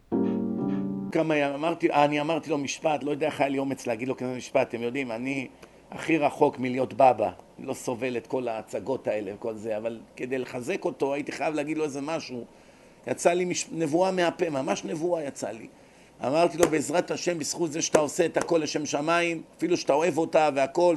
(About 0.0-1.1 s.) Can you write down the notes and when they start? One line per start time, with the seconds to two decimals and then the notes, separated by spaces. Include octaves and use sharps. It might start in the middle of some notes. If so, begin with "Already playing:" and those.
0.12 A2 G3 A#3 C#4 G4
0.57 C#3 G3 D4